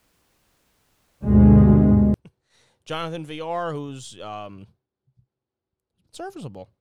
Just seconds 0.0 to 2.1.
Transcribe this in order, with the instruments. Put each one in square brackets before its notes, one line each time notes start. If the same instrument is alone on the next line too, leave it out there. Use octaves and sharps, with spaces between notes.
[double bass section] D2 G2 B2 G#3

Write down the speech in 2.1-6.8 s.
Jonathan VR, who's um, serviceable.